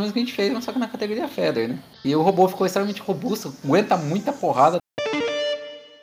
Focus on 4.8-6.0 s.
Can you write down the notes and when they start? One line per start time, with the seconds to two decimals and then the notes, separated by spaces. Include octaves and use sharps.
4.98 D5
5.06 A4
5.13 D4
5.20 A#4
5.28 D5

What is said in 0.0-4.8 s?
menos o que a gente fez, só que na categoria Feather, né? E o robô ficou extremamente robusto, aguenta muita porrada,